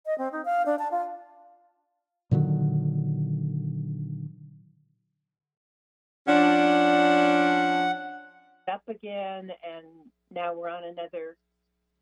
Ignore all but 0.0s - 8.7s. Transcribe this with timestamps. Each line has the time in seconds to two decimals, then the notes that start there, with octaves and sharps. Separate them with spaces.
0.06 D#5
0.18 C4
0.32 D#4
0.45 F5
0.66 D4
0.79 A5
0.91 F4
2.31 A#2 D3 D#3 F#3
6.28 F3 C#4 D4 F#5